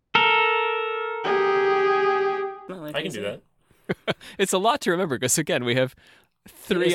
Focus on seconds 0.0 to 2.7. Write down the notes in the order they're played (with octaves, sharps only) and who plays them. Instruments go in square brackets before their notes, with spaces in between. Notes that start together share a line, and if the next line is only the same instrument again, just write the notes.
[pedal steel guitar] A4 A#4
[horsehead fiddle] G4 G#4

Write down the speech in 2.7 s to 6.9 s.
my life I can do that. It's a lot to remember because, again, we have three